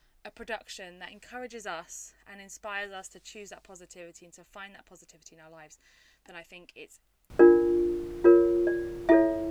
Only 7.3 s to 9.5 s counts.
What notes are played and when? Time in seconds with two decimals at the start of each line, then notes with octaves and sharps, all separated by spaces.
7.39 D4 F4 A#4 D5
8.24 F4 A#4 C#5
8.67 D5
9.09 E4 A4 C#5 E5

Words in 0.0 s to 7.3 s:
a production that encourages us and inspires us to choose that positivity and to find that positivity in our lives, then I think it's